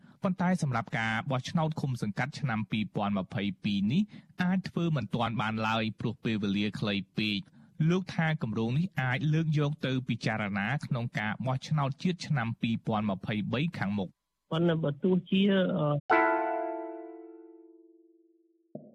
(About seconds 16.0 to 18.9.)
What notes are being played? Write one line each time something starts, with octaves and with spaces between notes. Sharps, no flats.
E4 F4 A4 F5 F#5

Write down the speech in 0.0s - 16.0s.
ប៉ុន្តែសម្រាប់ការបោះឆ្នោតឃុំសង្កាត់ឆ្នាំ 2022នេះ អាចធ្វើមិនទាន់បានឡើយព្រោះពេលវេលាខ្លីពេកលោកថាគម្រោងនេះអាចលើកយកទៅពិចារណាក្នុងការបោះឆ្នោតជាតិឆ្នាំ 2023ខាងមុខ ប៉ុន្តែបើទោះជា